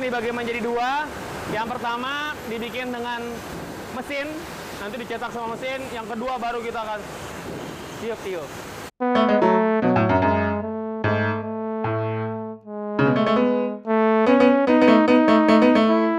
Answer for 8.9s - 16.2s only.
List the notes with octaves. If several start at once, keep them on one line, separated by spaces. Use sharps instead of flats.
B3
A3
G#3
F#3 A3
B2 F#3
A2
F#2
F#2 G#3
A3
G#2 A3
A3
A2
G#3
C#3
B2
A3
A3
B3
A3
B3 C#4
B3
B3 D#4
B3
A3
B3 D#4
A3
A3
B3
A3
E4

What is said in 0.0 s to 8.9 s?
dibagi menjadi dua. Yang pertama dibikin dengan mesin, nanti dicetak sama mesin. Yang kedua baru kita akan tiup-tiup.